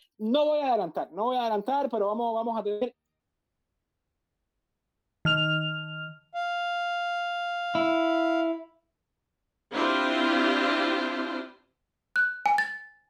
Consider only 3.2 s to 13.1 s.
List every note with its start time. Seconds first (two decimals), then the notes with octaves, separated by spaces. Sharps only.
5.25 D#3 F6 F7
6.35 F5
7.75 E4
9.72 C4 D4 E4 F4 G4 C5
12.16 F#6
12.46 G#5
12.58 A6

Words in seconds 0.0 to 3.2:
No voy a adelantar, no voy a adelantar, pero vamos, vamos a tener